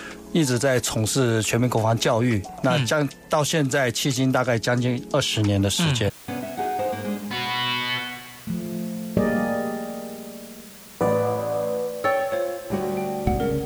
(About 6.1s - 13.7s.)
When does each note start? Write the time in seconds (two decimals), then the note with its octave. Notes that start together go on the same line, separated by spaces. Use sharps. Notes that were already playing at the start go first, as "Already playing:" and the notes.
6.28 C3 B3 C#4 D4
6.43 E5
6.57 D#4 F#4 G#4 A#4 F#5
6.79 D#4 A#4 C5
6.92 G#2 A#3
7.04 G#3 D4
7.31 B3 F#4
8.47 F3 A3
9.17 G3 A#3 G#4 A#4 D5 D#5
11.01 A1 B4 D5
12.04 C#5 G5 E6 A6
12.32 F4 C5 C#5
12.70 D2 G3 F#4
12.97 G5
13.27 C2 G#2 B2 F#5
13.40 C#3 A#4